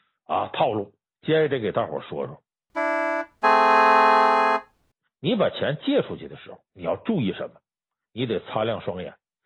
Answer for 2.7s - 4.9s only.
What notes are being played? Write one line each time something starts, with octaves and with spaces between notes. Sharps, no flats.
D4 E4
A3 C4 G#4 G#5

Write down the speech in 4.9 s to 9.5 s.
你把钱借出去的时候，你要注意什么？你得擦亮双眼。